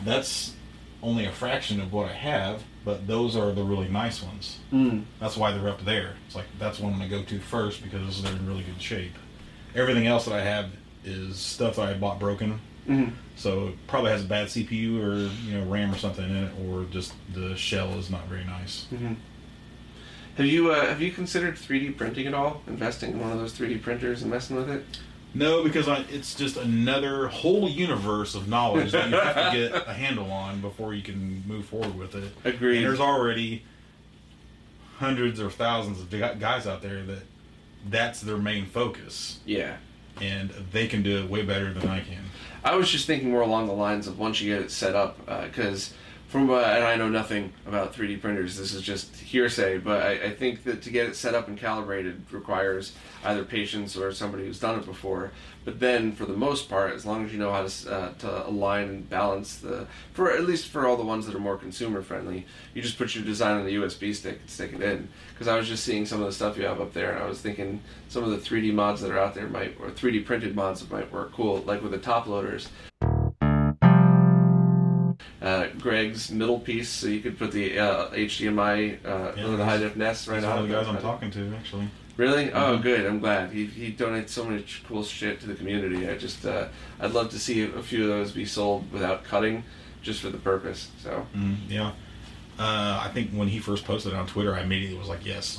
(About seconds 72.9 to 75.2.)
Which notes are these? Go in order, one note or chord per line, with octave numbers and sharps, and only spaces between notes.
D#1
D2
C3 F3 G3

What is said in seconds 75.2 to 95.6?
Uh, Greg's middle piece, so you could put the uh, HDMI uh, Yeah, the high def NES right on. one of the guys I'm talking to, actually. Really? Oh, good. I'm glad. He, he donates so much cool shit to the community. I just uh, I'd love to see a few of those be sold without cutting, just for the purpose. So Mm, yeah. Uh, I think when he first posted it on Twitter, I immediately was like, "Yes,